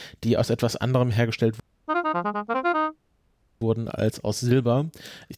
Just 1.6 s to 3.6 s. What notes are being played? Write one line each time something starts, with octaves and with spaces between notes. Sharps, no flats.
D#4
F4
D#4
F3
G#3
G#3
A#3
C4
F4
D#4